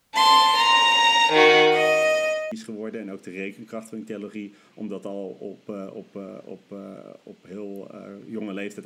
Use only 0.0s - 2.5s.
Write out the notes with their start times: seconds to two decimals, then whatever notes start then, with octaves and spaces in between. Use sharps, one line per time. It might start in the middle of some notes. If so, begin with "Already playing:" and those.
0.16 A5 C6
0.58 A#5
1.32 D#3 F#4
1.72 D#5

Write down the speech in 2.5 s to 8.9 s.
is geworden. En ook de rekenkracht van die technologie. Om dat al op, uh, op, op, op heel jonge leeftijd